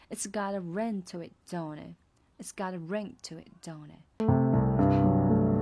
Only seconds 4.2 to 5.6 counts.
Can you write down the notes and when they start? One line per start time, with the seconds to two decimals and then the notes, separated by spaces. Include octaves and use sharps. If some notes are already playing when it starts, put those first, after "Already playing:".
Already playing: A3
4.28 C3
4.53 C2
4.79 G2
5.04 F#3
5.29 A3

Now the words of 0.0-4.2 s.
It's got a ring to it, don't it? It's got a ring to it, don't it?